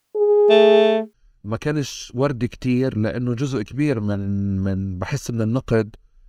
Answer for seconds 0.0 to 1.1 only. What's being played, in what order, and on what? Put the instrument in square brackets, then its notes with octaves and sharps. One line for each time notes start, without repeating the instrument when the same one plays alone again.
[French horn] G#4
[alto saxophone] A3